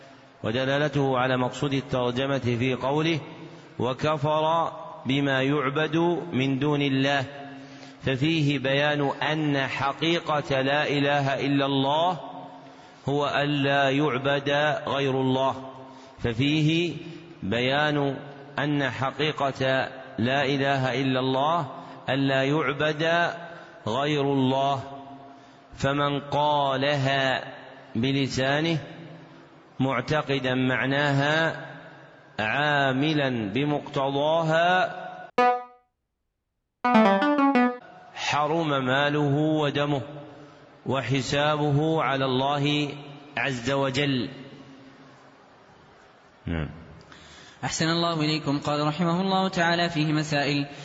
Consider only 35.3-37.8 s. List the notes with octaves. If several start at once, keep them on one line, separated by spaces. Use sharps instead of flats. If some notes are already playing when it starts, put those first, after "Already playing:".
B3
B3
A3
G3
D4
C#4
B3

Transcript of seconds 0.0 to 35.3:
ودلالته على مقصود الترجمة في قوله وكفر بما يعبد من دون الله ففيه بيان أن حقيقة لا إله إلا الله هو أن لا يعبد غير الله ففيه بيان أن حقيقة لا إله إلا الله أن لا يعبد غير الله فمن قالها بلسانه معتقدا معناها عاملا بمقتضاها